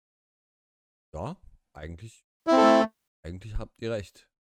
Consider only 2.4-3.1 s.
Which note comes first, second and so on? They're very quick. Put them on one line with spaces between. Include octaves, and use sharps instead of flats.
E4 C4 A4 A3